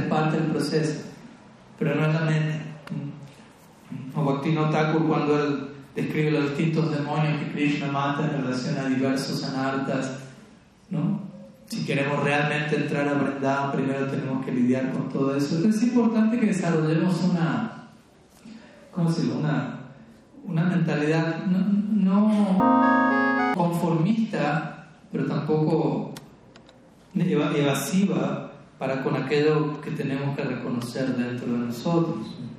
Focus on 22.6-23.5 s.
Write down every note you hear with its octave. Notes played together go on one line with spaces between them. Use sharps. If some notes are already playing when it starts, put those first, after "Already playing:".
Already playing: A#3 C4 D#4
C#5
G#4
F#5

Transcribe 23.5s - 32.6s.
conformista, pero tampoco evasiva para con aquello que tenemos que reconocer dentro de nosotros.